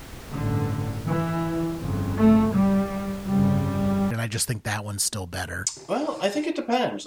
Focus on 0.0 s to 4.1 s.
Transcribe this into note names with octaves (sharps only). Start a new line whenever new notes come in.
A1 G2 D3
E3
G1 F2 C#3
A3
G3
G1 F2 C#3 G3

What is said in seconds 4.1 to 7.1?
And I just think that one's still better. Well, I think it depends.